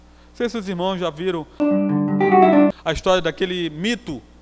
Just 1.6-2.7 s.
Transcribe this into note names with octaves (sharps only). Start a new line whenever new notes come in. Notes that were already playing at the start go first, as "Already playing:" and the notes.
Already playing: D4
G2
D3
G2
G4
G2 F#4
G2 E4
D4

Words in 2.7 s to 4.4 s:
a história daquele mito.